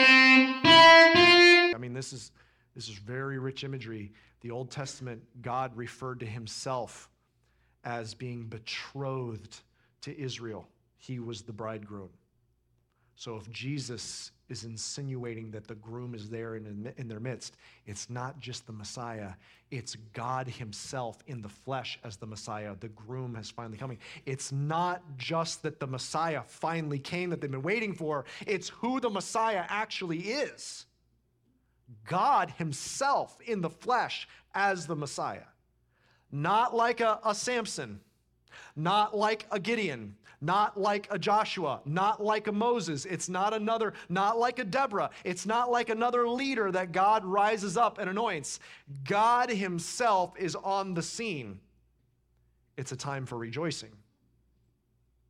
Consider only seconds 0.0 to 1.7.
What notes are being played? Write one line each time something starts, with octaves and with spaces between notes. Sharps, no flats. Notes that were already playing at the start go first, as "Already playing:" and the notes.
Already playing: C4
E4
F4